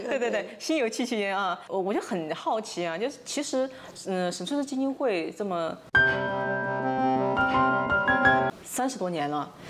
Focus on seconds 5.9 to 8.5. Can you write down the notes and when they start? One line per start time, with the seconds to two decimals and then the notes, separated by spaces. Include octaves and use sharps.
5.95 C3 G6
6.13 G3
6.30 C3
6.48 G3
6.66 C3
6.84 C4
7.01 C3
7.19 G3
7.37 C4 F6
7.54 C3 C6
7.72 G3
7.89 G3 F6
8.07 C4 G#6
8.25 C3 G#6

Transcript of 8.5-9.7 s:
三十多年了，